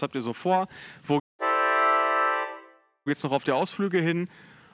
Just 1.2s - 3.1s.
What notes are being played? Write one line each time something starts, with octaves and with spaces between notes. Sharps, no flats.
E4 G4 A4 C5 D5 E5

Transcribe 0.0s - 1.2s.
habt ihr so vor, wo